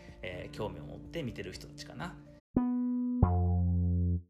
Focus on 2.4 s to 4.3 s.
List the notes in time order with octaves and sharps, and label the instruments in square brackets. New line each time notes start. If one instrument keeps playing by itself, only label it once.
[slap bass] B3
F2